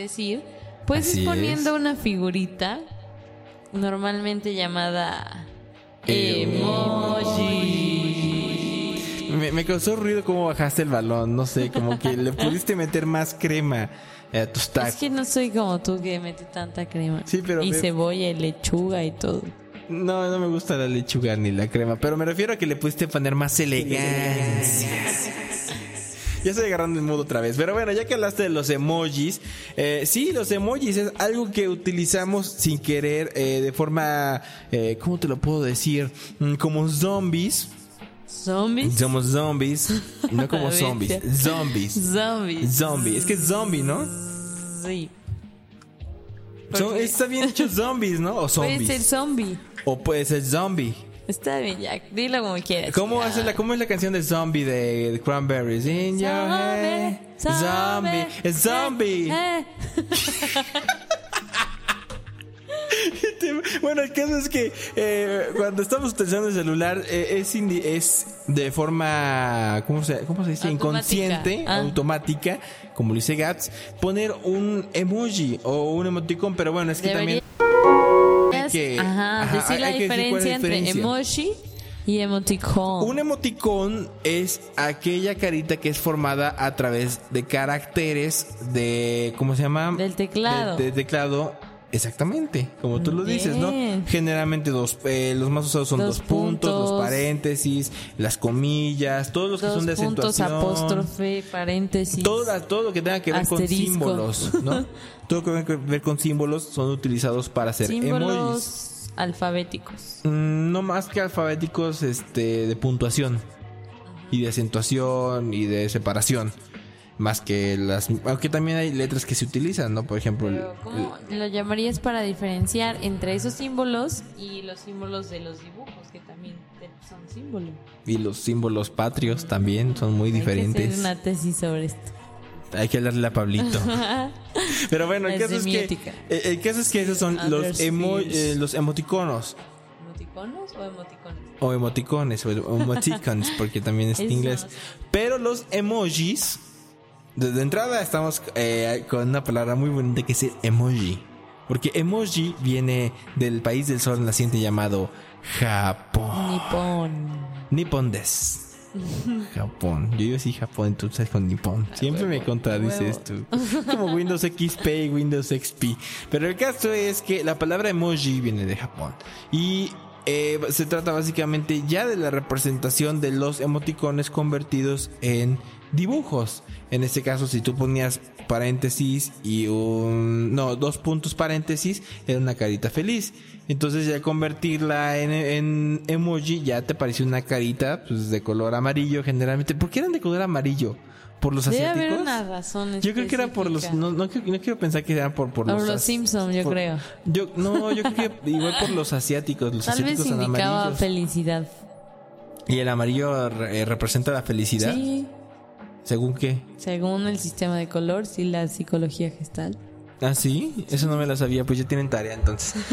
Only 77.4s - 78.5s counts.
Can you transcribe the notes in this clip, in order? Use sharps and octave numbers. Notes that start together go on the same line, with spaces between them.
A#4
B4
F#3 C#4 E4 C#5